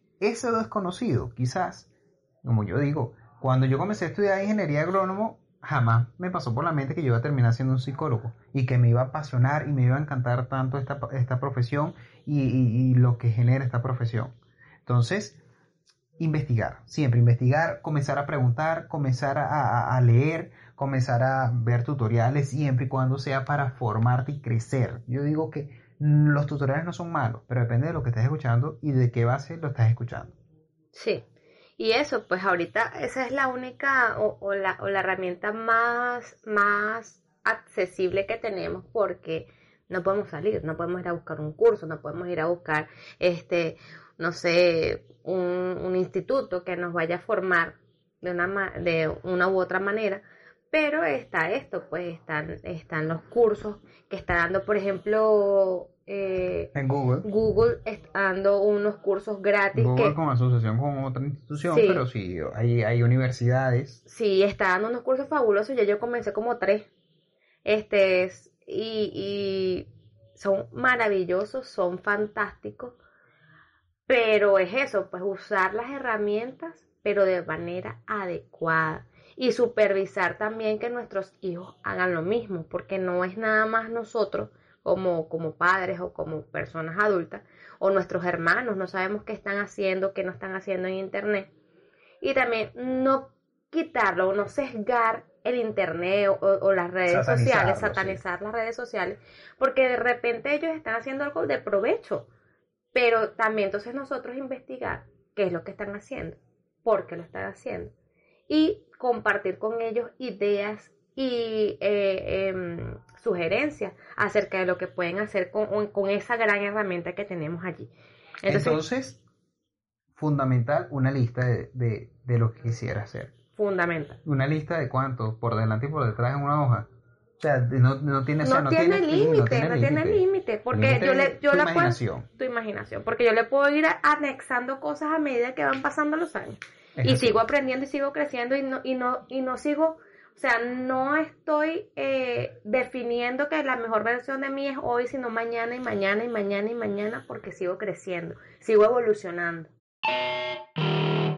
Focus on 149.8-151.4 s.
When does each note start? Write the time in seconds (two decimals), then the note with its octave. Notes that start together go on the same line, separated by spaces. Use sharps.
150.05 D#5 A5
150.78 D#3 G3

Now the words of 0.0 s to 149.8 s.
ese desconocido, quizás, como yo digo, cuando yo comencé a estudiar ingeniería agrónomo, jamás me pasó por la mente que yo iba a terminar siendo un psicólogo y que me iba a apasionar y me iba a encantar tanto esta, esta profesión y lo que genera esta profesión. Entonces, investigar, siempre investigar, comenzar a preguntar, comenzar a, leer, comenzar a ver tutoriales, siempre y cuando sea para formarte y crecer. Yo digo que los tutoriales no son malos, pero depende de lo que estés escuchando y de qué base lo estás escuchando. Sí, y eso, pues ahorita esa es la única o, la, o la herramienta más, más accesible que tenemos porque no podemos salir, no podemos ir a buscar un curso, no podemos ir a buscar este no sé, un, instituto que nos vaya a formar de una, de una u otra manera, pero está esto, pues están, están los cursos que está dando, por ejemplo, eh, en Google. Google está dando unos cursos gratis. Google con asociación con otra institución, pero sí, hay, hay universidades. Sí, está dando unos cursos fabulosos, ya yo comencé como tres. Este, y, y son maravillosos, son fantásticos. Pero es eso, pues usar las herramientas, pero de manera adecuada. Y supervisar también que nuestros hijos hagan lo mismo, porque no es nada más nosotros como, como padres o como personas adultas, o nuestros hermanos, no sabemos qué están haciendo, qué no están haciendo en Internet. Y también no quitarlo o no sesgar el internet o, las redes sociales, satanizar las redes sociales, porque de repente ellos están haciendo algo de provecho, pero también entonces nosotros investigar qué es lo que están haciendo, por qué lo están haciendo. Y compartir con ellos ideas y eh, em, sugerencias acerca de lo que pueden hacer con, con, esa gran herramienta que tenemos allí. Entonces, fundamental una lista de, de, lo que quisiera hacer. Fundamental. Una lista de cuántos por delante y por detrás en una hoja. O sea, no, no tiene, no, tiene límite, no tiene límite, porque yo le, yo la imaginación. tu imaginación, porque yo le puedo ir anexando cosas a medida que van pasando los años. y sigo aprendiendo y sigo creciendo y no, y no, y no sigo, o sea, no estoy eh, definiendo que la mejor versión de mí es hoy, sino mañana y mañana y mañana y mañana, porque sigo creciendo, sigo evolucionando.